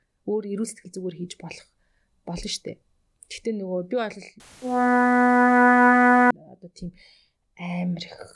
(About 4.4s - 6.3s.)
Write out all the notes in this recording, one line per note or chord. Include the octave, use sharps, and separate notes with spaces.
B3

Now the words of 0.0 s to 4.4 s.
өөр эрүүл сэтгэл зүгээр хийж болох болно штэ. Гэхдээ нөгөө би бол